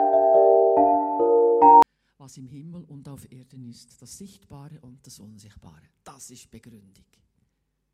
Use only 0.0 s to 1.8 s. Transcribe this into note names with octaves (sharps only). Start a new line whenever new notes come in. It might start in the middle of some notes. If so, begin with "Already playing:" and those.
Already playing: D4 G4 A#4 D5 E5 F5 G5 A5
E5
G4 A#4 D5 E5
D4 F5 A5
F4 A#4 C#5
D4 G5 A#5